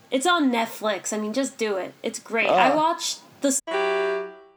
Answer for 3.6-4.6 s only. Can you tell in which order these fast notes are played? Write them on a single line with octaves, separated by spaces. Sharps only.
E4 F#3 G4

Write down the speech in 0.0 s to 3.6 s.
It's on Netflix. I mean, just do it. It's great. I Oh. watched this.